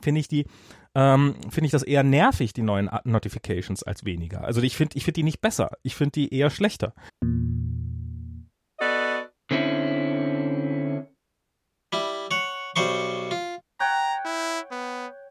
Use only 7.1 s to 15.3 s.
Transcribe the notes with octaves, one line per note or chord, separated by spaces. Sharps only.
E2 A#2
B3 F#4 A4 D5 D#5
D3 C4 C#4 E4
G3 E4
C#5 F#5
B1 G3 C5 C#6
F4
C#5 F#5 G5 A#5
E4
B3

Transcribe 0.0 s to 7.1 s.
find ich die ähm, finde ich das eher nervig die neuen Notifications als weniger. Also ich finde ich finde die nicht besser, ich finde die eher schlechter